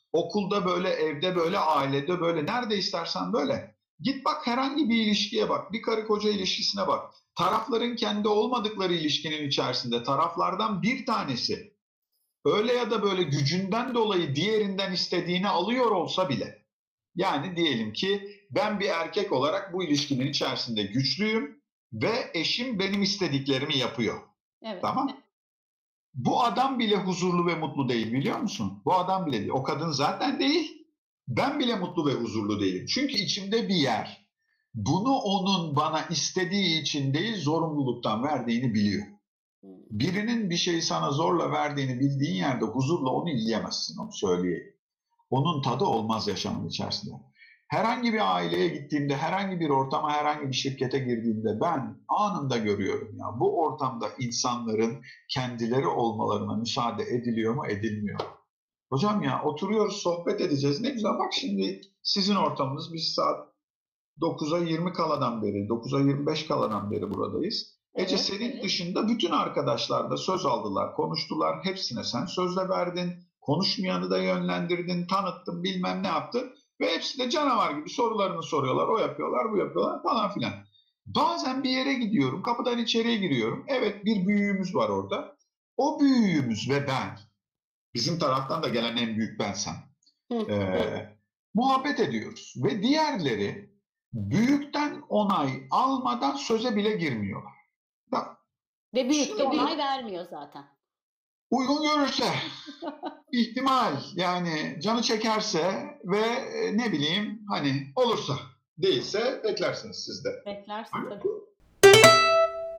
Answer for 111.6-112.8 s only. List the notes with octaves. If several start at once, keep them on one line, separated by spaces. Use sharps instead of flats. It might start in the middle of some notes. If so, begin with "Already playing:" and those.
G4
A4
E5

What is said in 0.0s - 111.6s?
Okulda böyle, evde böyle, ailede böyle, nerede istersen böyle. Git bak herhangi bir ilişkiye bak, bir karı koca ilişkisine bak. Tarafların kendi olmadıkları ilişkinin içerisinde taraflardan bir tanesi öyle ya da böyle gücünden dolayı diğerinden istediğini alıyor olsa bile. Yani diyelim ki ben bir erkek olarak bu ilişkinin içerisinde güçlüyüm ve eşim benim istediklerimi yapıyor. Evet. Tamam. Bu adam bile huzurlu ve mutlu değil biliyor musun? Bu adam bile değil. O kadın zaten değil. Ben bile mutlu ve huzurlu değilim. Çünkü içimde bir yer bunu onun bana istediği için değil zorunluluktan verdiğini biliyor. Hmm. Birinin bir şeyi sana zorla verdiğini bildiğin yerde huzurla onu yiyemezsin onu söyleyeyim. Onun tadı olmaz yaşamın içerisinde. Herhangi bir aileye gittiğimde, herhangi bir ortama, herhangi bir şirkete girdiğimde ben anında görüyorum ya bu ortamda insanların kendileri olmalarına müsaade ediliyor mu, edilmiyor mu? Hocam ya oturuyoruz, sohbet edeceğiz. Ne güzel bak şimdi sizin ortamınız biz saat 9'a 20 kaladan beri, 9'a 25 kaladan beri buradayız. Ece Evet, senin evet. dışında bütün arkadaşlar da söz aldılar, konuştular. Hepsine sen sözle verdin. Konuşmayanı da yönlendirdin, tanıttın, bilmem ne yaptın. Ve hepsi de canavar gibi sorularını soruyorlar. O yapıyorlar, bu yapıyorlar falan filan. Bazen bir yere gidiyorum, kapıdan içeriye giriyorum. Evet bir büyüğümüz var orada. O büyüğümüz ve ben, bizim taraftan da gelen en büyük bensem. Ee, muhabbet ediyoruz. Ve diğerleri büyükten onay almadan söze bile girmiyorlar. Da, Ve büyük de onay vermiyor zaten. uygun görürse, ihtimal yani canı çekerse ve e, ne bileyim hani olursa değilse beklersiniz siz de. Beklersin Hani tabii.